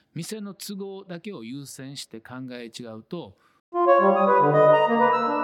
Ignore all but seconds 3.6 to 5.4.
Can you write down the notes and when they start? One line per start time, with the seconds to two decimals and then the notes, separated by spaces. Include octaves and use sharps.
3.74 F4
3.87 C#5
4.00 G3
4.16 D#6
4.28 B4
4.40 D3
4.53 D#5
4.73 A#5
4.88 A#3
5.00 B4
5.13 E6
5.27 D4